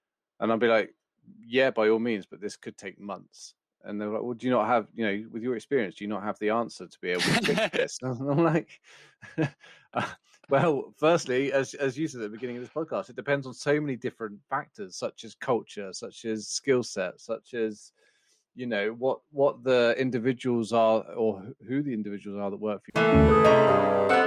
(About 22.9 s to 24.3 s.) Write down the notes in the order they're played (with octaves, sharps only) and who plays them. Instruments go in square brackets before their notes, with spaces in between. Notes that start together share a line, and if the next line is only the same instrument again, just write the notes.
[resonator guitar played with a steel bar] E3 A#3 [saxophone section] A3 E4
[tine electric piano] D2 C#4
[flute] G#4 [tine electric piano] B4
[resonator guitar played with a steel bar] C3 C#4 A#5 [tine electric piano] D#5
[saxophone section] G2
[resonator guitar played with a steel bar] B3 A4 [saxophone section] C4 F#5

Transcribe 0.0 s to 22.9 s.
and i'll be like yeah, by all means, but this could take months. And they're like, well, do you not have, you know, with your experience, do you not have the answer to be able to fix this? And I'm like, uh, well, firstly, as as you said at the beginning of this podcast, it depends on so many different factors, such as culture, such as skill set, such as you know what what the individuals are or who the individuals are that work for